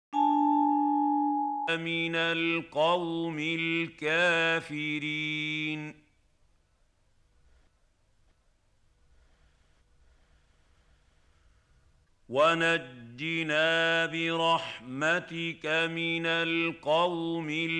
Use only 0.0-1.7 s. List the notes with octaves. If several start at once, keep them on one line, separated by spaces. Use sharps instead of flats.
D4 G#5 A5